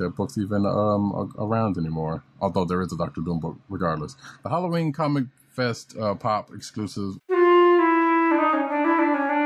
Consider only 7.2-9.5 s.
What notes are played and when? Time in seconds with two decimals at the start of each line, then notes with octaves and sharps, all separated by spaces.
7.29 F#4
7.33 F4
7.78 E4
8.31 D4
8.38 D#4
8.53 C#4
8.69 D4
8.84 E4
8.98 D4
9.14 C#4
9.29 D4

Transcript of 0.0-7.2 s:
that book's even um, around anymore. Although there is a Doctor Doom book, regardless. The Halloween Comic Fest uh, Pop exclusive